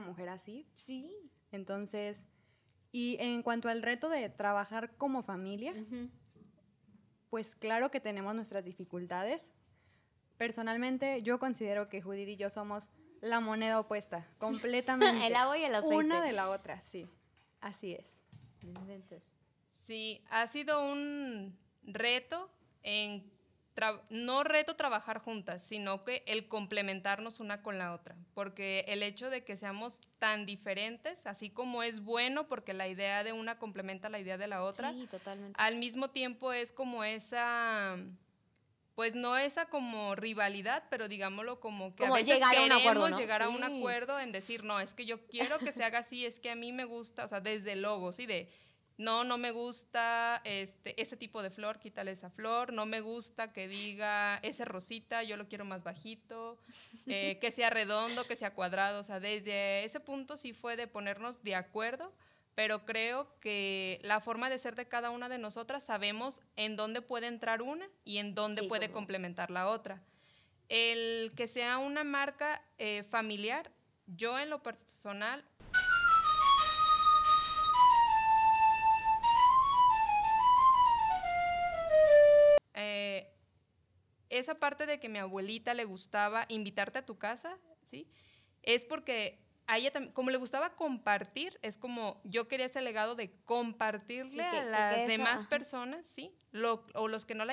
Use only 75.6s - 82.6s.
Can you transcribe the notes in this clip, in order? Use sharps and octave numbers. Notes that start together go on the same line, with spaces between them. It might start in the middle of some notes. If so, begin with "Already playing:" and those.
F#6
F6
E6
D#6
C#6
D#6
D#6
B5
A#5
A5
A#5
B5
C6
C#6
B5
A5
A5
G#5
A5
B5
C6
B5
A#5
A5
F#5
F5
E5
D#5
D5